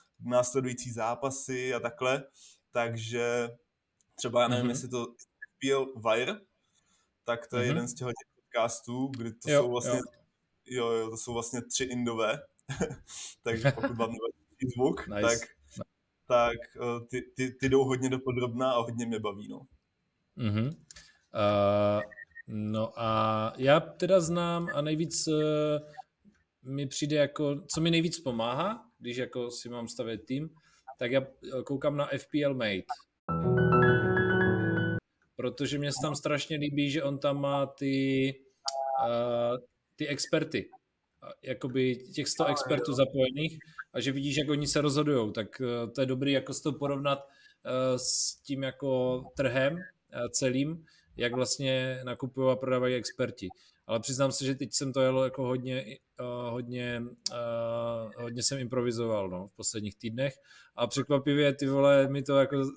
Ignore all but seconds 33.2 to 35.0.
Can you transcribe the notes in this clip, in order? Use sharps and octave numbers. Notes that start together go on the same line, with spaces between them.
E2 E6
B2 F#3
E2 F#6
B2 F#3 E6
G#6
A2 F#6
F#3
A2 G#6
F#3 F#6
G#6
A2
E3
A2 F#6